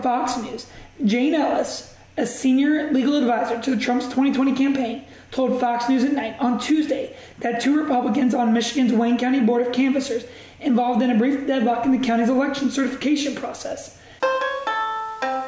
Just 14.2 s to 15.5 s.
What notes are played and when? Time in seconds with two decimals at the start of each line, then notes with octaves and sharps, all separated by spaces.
14.23 C5
14.41 C#5
14.67 A4
15.22 C4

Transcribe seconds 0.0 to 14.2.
Fox News, Jenna Ellis, a senior legal advisor to the Trump's 2020 campaign, told Fox News at night on Tuesday that two Republicans on Michigan's Wayne County Board of Canvassers involved in a brief deadlock in the county's election certification process